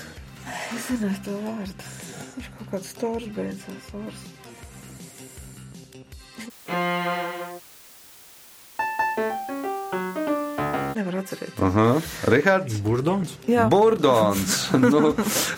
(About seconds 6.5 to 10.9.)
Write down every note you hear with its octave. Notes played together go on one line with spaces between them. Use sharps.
F3
A5
A5
A3
G5
C#4
G4
F#3
D#4
D4
D2
C#2